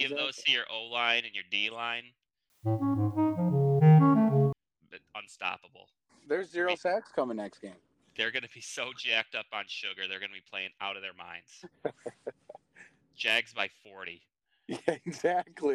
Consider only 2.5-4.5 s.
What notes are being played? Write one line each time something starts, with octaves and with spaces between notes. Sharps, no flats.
A2
C#4
G#2
D#4
F3
C#3
D#3
C#4
A3
C#3